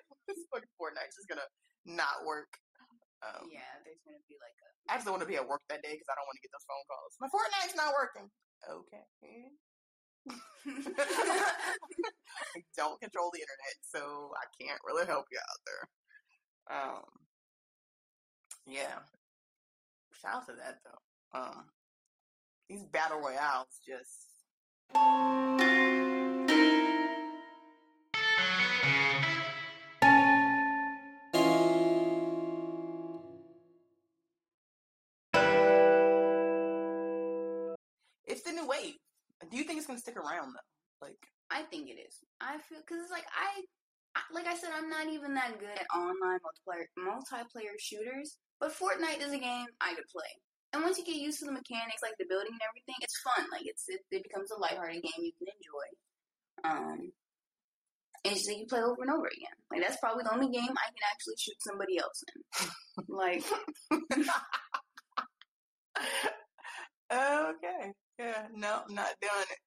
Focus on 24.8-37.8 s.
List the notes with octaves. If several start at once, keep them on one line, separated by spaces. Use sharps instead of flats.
C4 C#5 A5
F4 F#4
D#4 E4 A#4
A4
F#3
B3
C#3
E4
C#4 A5 A6
E3 C#4 F4 D#5 B5 C6
G3 E4 B4 F#6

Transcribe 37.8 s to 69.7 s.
it's the new wave. Do you think it's gonna stick around though? Like, I think it is. I feel because it's like I, I, like I said, I'm not even that good at online multiplayer multiplayer shooters. But Fortnite is a game I could play. And once you get used to the mechanics, like the building and everything, it's fun. Like it's it, it becomes a lighthearted game you can enjoy. Um, and it's like you play over and over again. Like that's probably the only game I can actually shoot somebody else in. like, okay, yeah, no, not doing it.